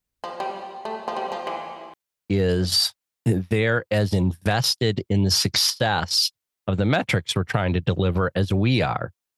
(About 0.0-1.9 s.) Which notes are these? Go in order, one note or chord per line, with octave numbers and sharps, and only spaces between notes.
F3
G3
A3
F3
G3
F3
E3